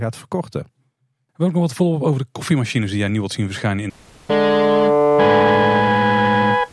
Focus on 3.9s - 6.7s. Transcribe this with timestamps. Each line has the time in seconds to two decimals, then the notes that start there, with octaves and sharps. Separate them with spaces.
4.30 D3 G#3
5.19 A2 G#3 B4 G#5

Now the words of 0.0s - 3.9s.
gaat verkorten. We hebben nog wat volop over de koffiemachines die jij nu wilt zien verschijnen in